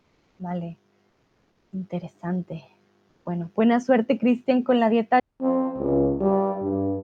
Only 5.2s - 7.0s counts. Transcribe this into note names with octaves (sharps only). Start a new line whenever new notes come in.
C4
C#2
G3
G2